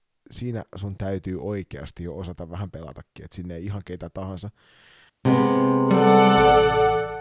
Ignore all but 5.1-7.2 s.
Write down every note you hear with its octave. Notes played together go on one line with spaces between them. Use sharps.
C3 G#3 B3
G3 A4 D5 F#5
A1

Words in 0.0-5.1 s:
siinä sun täytyy oikeasti jo osata vähän pelatakin, että sinne ei ihan keitä tahansa